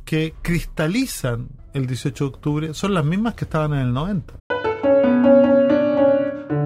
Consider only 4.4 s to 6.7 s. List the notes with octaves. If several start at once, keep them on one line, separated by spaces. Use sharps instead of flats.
B4
A4
C#4
B3
C#4
C#4
D4
C#4
D3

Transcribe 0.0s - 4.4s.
que cristalizan el 18 de octubre son las mismas que estaban en el 90.